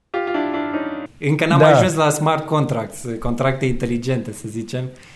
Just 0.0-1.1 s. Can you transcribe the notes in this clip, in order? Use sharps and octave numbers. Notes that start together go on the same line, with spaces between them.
F4 G4
F4
D4 E4
D4 E4
C#4 D#4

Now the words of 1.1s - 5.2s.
Încă n-am da. ajuns la smart contracts, contracte inteligente, să zicem.